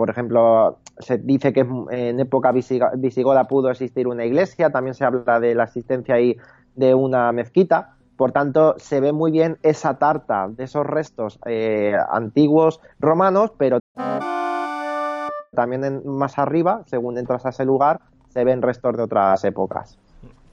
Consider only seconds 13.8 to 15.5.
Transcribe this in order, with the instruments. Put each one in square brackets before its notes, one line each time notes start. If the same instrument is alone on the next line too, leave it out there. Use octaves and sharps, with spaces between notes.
[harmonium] C#3 G#3 [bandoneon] B3 C4
[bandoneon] D4 F#5 D6 [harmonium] F4
[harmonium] D5